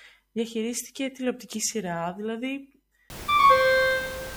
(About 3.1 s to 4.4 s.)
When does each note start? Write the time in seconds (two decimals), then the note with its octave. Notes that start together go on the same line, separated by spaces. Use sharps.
3.29 D6
3.39 C#6
3.50 C5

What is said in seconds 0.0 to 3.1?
διαχειρίστηκε τηλεοπτική σειρά, δηλαδή